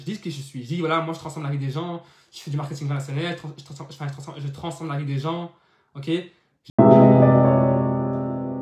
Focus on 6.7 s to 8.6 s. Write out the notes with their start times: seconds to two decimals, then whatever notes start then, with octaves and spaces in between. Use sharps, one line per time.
6.78 C3 E3 G#3 E5
7.00 D#5
7.22 D5
7.45 C#5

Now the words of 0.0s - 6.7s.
je dis ce que je suis. Je dis voilà, moi je transforme la vie des gens, je fais du marketing relationnel, je transforme, je, transforme, je transforme la vie des gens. OK Je